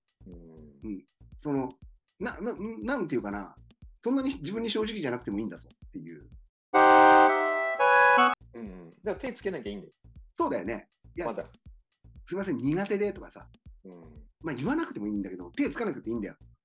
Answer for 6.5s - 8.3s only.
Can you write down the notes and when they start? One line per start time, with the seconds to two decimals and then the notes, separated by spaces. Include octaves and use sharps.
6.74 D#4 G4 C5 F#5
7.29 E5
7.79 B4 C#5 G#5
8.18 B3 C#6 E6 F#6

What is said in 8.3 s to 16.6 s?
うん。うん。だから手つけなきゃいいんだよ。そうだよね。いやまだ。すいません、苦手でとかさ。うん。まあ言わなくてもいいんだけど、手つかなくていいんだよ。